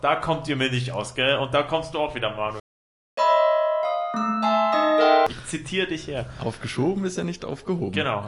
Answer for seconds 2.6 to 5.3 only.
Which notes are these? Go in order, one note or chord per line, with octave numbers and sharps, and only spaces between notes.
C#5 D#5 E5 B5 C6 E6
F5 D#6
A3 E6
E5 G#5 A5 C6 E6 C7
D#4 D#5 D#6 A#6
A4 A#4 E5 F#5 G5 C6